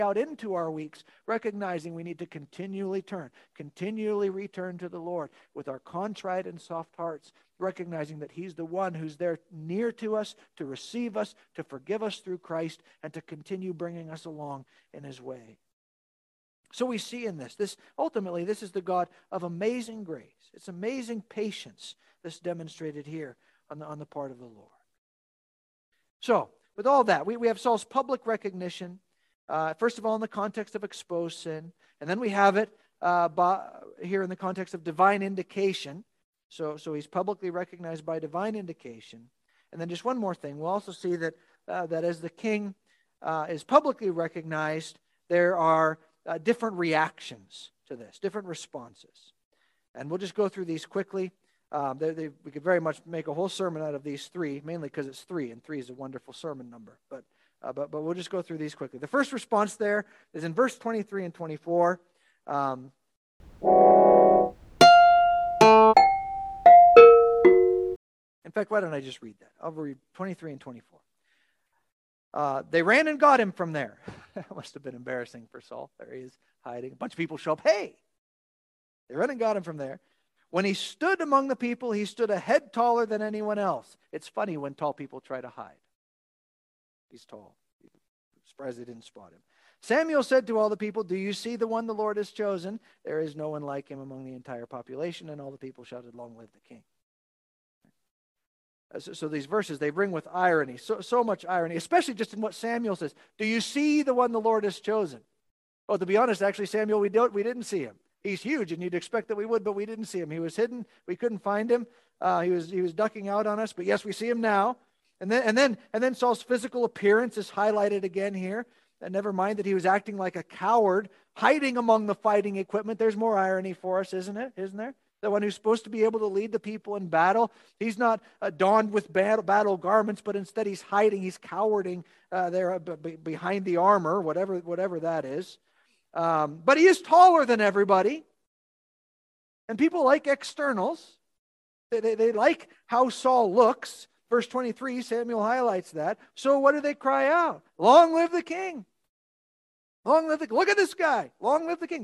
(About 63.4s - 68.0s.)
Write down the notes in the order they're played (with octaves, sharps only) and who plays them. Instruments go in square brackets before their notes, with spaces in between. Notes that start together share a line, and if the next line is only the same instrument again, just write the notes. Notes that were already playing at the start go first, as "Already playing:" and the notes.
[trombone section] E3 G3 G#3 B3 C#4 F#4
[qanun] F5
A3
[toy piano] G5
F5
A#4
F#4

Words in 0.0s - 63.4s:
out into our weeks, recognizing we need to continually turn, continually return to the Lord with our contrite and soft hearts, recognizing that He's the one who's there near to us to receive us, to forgive us through Christ, and to continue bringing us along in His way. So we see in this, this ultimately, this is the God of amazing grace. It's amazing patience that's demonstrated here on the, on the part of the Lord. So, with all that, we, we have Saul's public recognition, uh, first of all, in the context of exposed sin, and then we have it uh, by, here in the context of divine indication. So, so he's publicly recognized by divine indication. And then just one more thing. We'll also see that, uh, that as the king uh, is publicly recognized, there are uh, different reactions to this, different responses. And we'll just go through these quickly. Um, they, they, we could very much make a whole sermon out of these three, mainly because it's three, and three is a wonderful sermon number. But, uh, but, but we'll just go through these quickly. The first response there is in verse 23 and 24. Um,